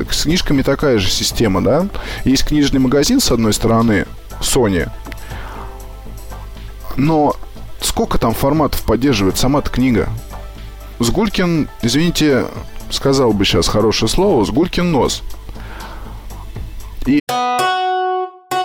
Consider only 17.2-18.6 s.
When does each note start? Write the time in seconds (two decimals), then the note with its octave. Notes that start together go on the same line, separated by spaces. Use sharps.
17.29 B3
17.59 F#4
18.51 F#4